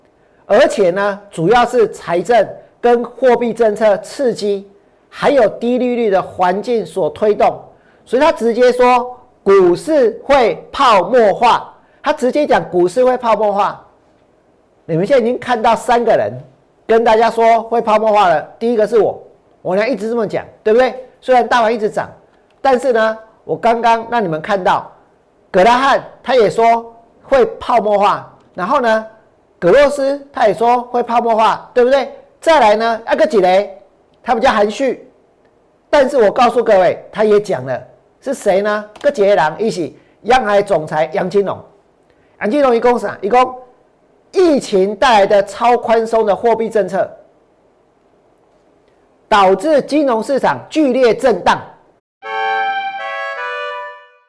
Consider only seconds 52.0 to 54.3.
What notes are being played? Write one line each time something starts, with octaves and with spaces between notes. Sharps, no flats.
A4 C#5 G5
C#5 E5
B4 D5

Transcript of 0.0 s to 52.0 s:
而且呢，主要是财政跟货币政策刺激，还有低利率的环境所推动。所以他直接说，股市会泡沫化。他直接讲股市会泡沫化，你们现在已经看到三个人跟大家说会泡沫化了。第一个是我，我呢一直这么讲，对不对？虽然大盘一直涨，但是呢，我刚刚让你们看到葛拉汉他也说会泡沫化，然后呢，葛洛斯他也说会泡沫化，对不对？再来呢，阿个几雷，他比较含蓄，但是我告诉各位，他也讲了是谁呢？个杰郎一起，央行总裁杨金龙，杨金龙一共啥？一共疫情带来的超宽松的货币政策，导致金融市场剧烈震荡，